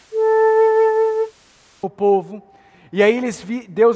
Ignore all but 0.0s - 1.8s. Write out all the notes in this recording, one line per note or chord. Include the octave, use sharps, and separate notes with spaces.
A4